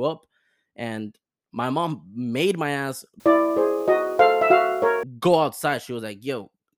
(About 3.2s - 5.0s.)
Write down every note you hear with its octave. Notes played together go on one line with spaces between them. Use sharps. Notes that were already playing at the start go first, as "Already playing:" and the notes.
E4 D5
G#4 C5
F#4 D#5
A4 C5 F5
E5
F#4 F5
A#4 C#5